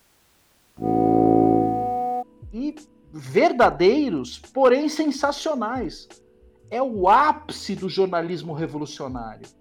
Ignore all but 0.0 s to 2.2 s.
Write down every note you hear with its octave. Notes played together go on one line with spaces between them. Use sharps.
A1 B3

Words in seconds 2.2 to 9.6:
e verdadeiros, porém sensacionais. É o ápice do jornalismo revolucionário,